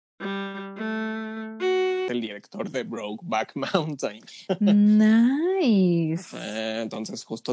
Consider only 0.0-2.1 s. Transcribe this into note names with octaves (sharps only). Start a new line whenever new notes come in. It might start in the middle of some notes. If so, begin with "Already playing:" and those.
G3
A3
F#4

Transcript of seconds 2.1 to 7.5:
el director de Brokeback Mountain. Nice. Ah, entonces, justo